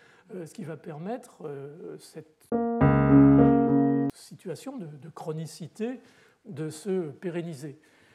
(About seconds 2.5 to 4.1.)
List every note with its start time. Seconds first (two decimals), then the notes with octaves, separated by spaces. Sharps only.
2.52 A#3
2.81 C#2
3.10 C#3
3.38 A#3
3.67 C#3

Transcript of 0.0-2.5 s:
ce qui va permettre cette